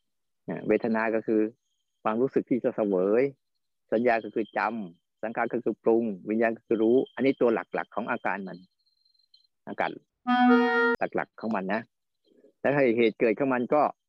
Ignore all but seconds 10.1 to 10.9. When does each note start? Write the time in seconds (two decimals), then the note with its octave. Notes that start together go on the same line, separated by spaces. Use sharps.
10.28 B3
10.49 A#4